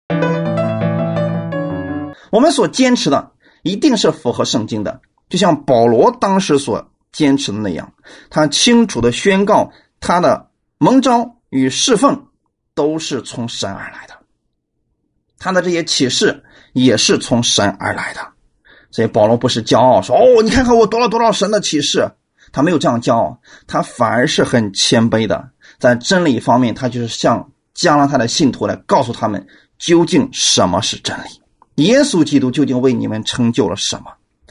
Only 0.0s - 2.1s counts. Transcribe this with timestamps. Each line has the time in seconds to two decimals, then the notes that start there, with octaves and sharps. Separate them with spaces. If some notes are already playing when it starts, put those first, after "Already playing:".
0.10 E3 D4
0.22 B4
0.28 E3
0.34 D5
0.45 A2 D5
0.57 E5
0.63 A2
0.69 E5
0.81 E3 D5
0.99 A2 E5
1.16 E3 D5
1.28 D5
1.34 E3
1.52 D3 C#5
1.70 F#2
1.88 D3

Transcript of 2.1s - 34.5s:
我们所坚持的一定是符合圣经的，就像保罗当时所坚持的那样，他清楚的宣告他的蒙召与侍奉都是从神而来的，他的这些启示也是从神而来的。所以保罗不是骄傲说：“哦，你看看我得了多少神的启示。”他没有这样骄傲，他反而是很谦卑的，在真理方面，他就是向加拉太的信徒来告诉他们究竟什么是真理，耶稣基督究竟为你们成就了什么。